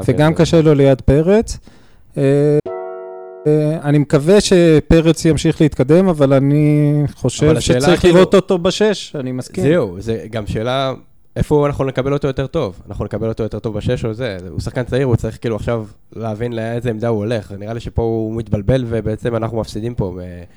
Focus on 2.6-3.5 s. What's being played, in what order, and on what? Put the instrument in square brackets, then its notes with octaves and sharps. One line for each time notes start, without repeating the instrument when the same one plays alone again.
[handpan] F#4 A#4 E5